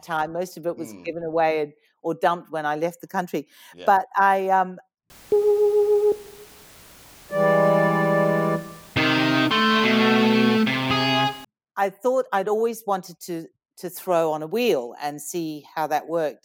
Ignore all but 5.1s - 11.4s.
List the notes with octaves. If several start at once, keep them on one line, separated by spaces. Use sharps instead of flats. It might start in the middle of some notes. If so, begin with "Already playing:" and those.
G#4
E3 G3 G#3 D5
C3 D#3
D3 A3 C6
B2
C3
G#4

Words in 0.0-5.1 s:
time. Most of it was Mm, given away and, or dumped when I left the country. yeah. But I um